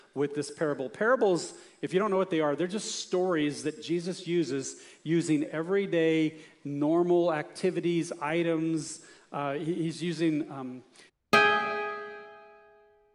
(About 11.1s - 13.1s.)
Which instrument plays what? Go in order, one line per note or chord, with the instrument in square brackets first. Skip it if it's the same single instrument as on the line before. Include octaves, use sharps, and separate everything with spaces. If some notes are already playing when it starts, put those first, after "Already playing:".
[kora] G#4 E5 G5